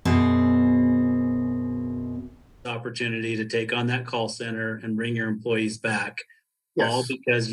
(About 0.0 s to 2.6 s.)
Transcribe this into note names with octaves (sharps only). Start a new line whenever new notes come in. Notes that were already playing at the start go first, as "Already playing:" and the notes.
F#2 B2 C4 G#4